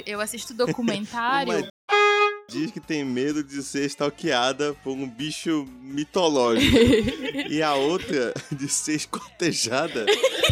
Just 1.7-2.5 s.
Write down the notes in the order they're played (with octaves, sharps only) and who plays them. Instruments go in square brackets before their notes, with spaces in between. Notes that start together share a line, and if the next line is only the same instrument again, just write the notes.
[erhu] G#4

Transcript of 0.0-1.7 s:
Eu assisto Uma documentário.